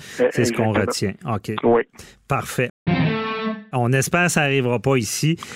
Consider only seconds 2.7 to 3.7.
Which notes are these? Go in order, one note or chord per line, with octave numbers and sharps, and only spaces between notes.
F3
C4
D#3
A3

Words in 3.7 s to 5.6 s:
On espère que ça n'arrivera pas ici,